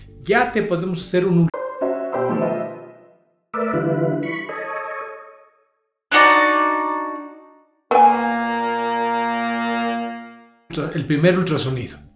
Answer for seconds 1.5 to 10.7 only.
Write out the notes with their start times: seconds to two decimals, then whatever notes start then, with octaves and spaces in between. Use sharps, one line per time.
1.54 C5 C6
1.81 C#4 F#4 E5
2.12 B2 G4 C5 B5 C6 E6
2.29 D#3 F3 A3
2.42 F4 B4 D#5 E5
3.54 A3 A#4 B4 D5 E5
3.73 D3 E3 G3 E4 F4 B4
4.23 B5 C#6
4.49 A4 C#5 D#5
6.12 D4 D#4 F#4 D5
7.91 A#2 A#3 B3 G#5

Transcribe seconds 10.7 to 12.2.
el primer ultrasonido.